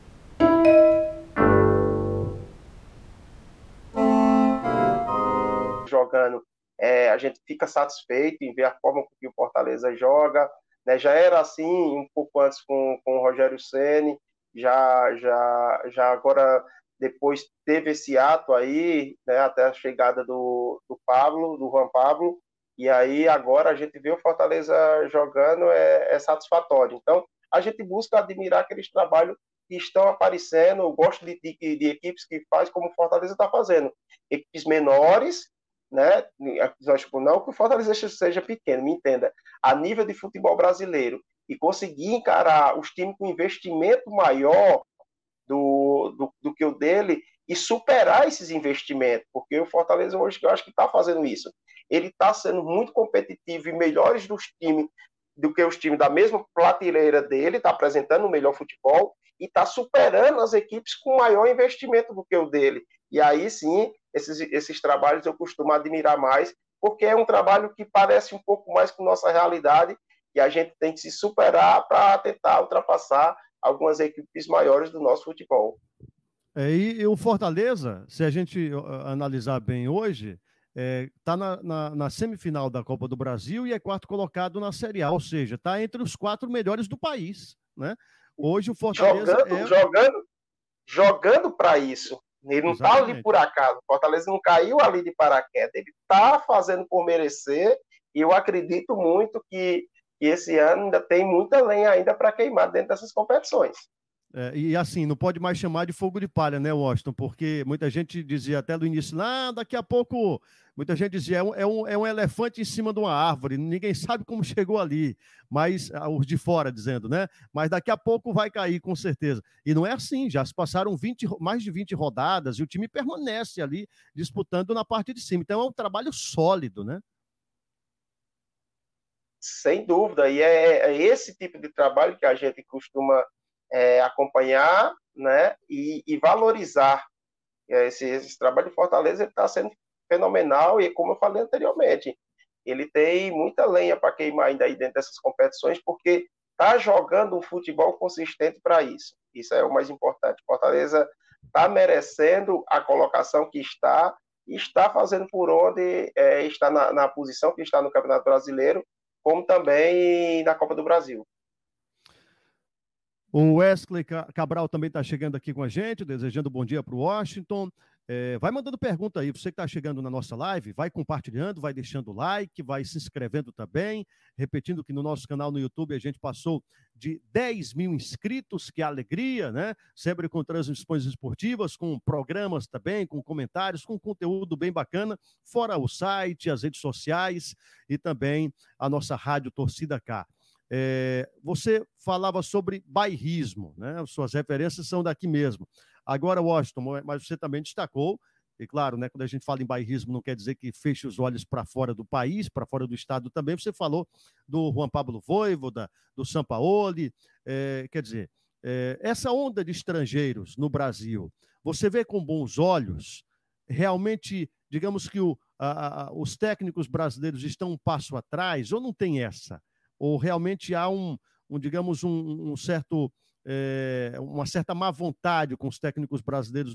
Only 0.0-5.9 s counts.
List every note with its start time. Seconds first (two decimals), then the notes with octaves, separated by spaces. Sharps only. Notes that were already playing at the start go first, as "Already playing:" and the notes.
0.40 E4
0.65 D#5
1.36 G1 G2 A3 D4
3.95 A3 C4 A4
4.63 B2 D3 G3 A#3 E4 F4
5.06 G#2 C3 B3 D#5 A#5 C6